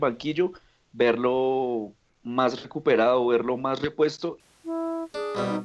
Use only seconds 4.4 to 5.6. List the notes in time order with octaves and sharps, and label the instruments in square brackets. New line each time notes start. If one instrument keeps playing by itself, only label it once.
[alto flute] E4
[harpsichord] D4 [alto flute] G#4
[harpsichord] C2 B2 G3
[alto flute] D#4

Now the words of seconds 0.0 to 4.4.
banquillo, verlo más recuperado, verlo más repuesto,